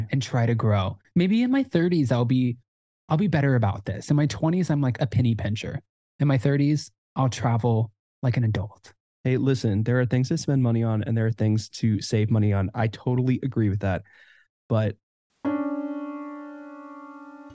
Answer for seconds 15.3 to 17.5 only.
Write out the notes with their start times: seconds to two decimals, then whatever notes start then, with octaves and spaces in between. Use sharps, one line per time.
15.45 C#4 D4